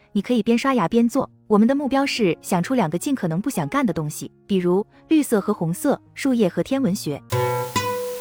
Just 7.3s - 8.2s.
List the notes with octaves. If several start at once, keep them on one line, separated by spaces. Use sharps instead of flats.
B2
B4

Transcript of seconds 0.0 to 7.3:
你可以边刷牙边做。我们的目标是想出两个尽可能不想干的东西，比如绿色和红色、树叶和天文学。